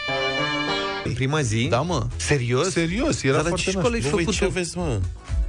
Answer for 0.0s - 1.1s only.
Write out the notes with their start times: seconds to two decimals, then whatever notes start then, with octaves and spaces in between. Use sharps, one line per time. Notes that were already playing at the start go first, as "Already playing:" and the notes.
Already playing: D5
0.08 C3
0.38 D3
0.67 G3 A#3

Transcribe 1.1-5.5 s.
în prima zi? Da, mă. Serios? Serios, era Dar la foarte ce școală ai nașpa. Nu, voi făcut ce aveți, mă?